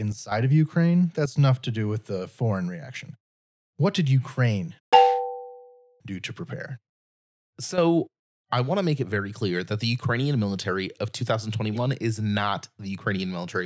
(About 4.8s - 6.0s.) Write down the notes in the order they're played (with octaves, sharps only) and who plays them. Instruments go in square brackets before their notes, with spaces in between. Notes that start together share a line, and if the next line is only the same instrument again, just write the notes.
[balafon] B4 G5 A5